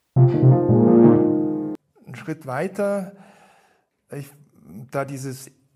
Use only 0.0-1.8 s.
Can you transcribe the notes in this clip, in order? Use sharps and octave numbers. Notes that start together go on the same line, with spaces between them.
C3 F3
D#3
C3
F3
A#2 G#3
F3
D#3